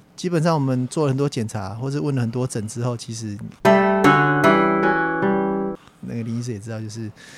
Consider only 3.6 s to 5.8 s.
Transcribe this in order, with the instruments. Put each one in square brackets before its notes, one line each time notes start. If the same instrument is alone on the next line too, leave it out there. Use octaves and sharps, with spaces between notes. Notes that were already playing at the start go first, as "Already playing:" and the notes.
[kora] G3 [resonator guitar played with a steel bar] A3
[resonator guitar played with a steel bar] D3 [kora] C#4 F#4 C#5
[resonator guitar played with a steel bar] E3 [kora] G3
[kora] C#4 F#4 C#5
G3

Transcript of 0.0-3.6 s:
基本上我们做了很多检查，或者问了很多诊之后，其实